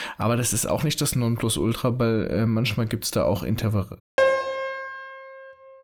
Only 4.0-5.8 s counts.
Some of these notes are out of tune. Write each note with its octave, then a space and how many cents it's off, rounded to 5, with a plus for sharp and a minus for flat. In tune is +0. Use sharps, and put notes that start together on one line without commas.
C5 +35